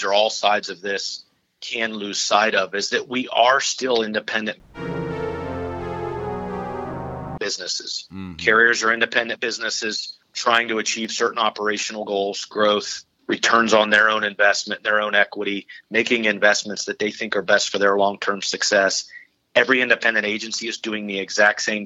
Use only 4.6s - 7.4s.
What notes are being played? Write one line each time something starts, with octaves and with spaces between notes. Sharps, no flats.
F2 C#3 E3 A#4
A4
F2 C3 F3
G#4
E2 B2 F#3
G4
E2 C3 D#3 F#3